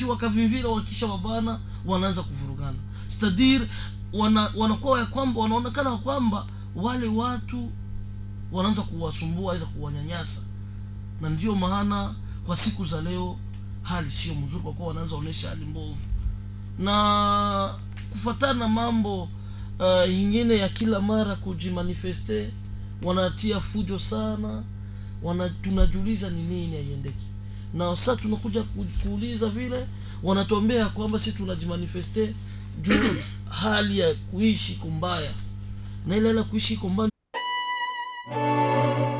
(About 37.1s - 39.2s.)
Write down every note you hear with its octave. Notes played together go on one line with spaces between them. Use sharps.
B5
B2 D4 A4 C#5